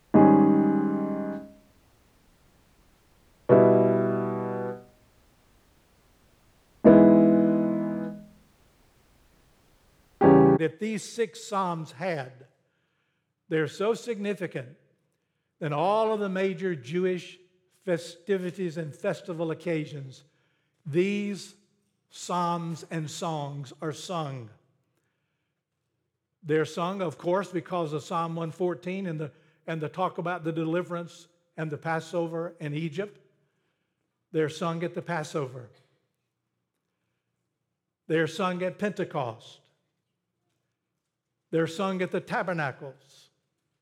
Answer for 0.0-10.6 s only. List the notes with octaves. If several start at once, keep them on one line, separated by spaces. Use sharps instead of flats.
G#2 D#3 G3 C#4 G#4
B2 G3 B3 E4
G#2 E3 G#3 B3 E4
E2 C#3 G3 C#4 G4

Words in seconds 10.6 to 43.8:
that these six Psalms had, they're so significant that all of the major Jewish festivities and festival occasions, these psalms and songs are sung. They're sung, of course, because of Psalm 114 and the, and the talk about the deliverance and the Passover in Egypt. They're sung at the Passover. They're sung at Pentecost. They're sung at the tabernacles